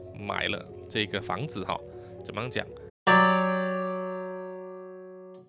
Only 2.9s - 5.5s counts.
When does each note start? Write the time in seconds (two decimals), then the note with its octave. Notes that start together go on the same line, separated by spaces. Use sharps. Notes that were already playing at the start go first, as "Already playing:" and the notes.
3.07 F#3 G4 D5